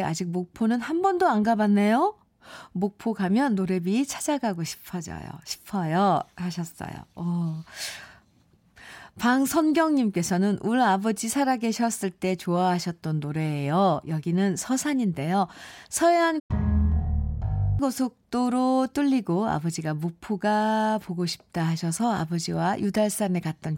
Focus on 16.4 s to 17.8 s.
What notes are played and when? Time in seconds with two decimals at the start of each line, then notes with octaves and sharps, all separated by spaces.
16.50 A1 D#2 G#3
16.92 D1
17.42 G1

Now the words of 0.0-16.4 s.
아직 목포는 한 번도 안 가봤네요. 목포 가면 노래비 찾아가고 싶어져요. 싶어요. 하셨어요. 오. 방선경님께서는 우리 아버지 살아계셨을 때 좋아하셨던 노래예요. 여기는 서산인데요. 서해안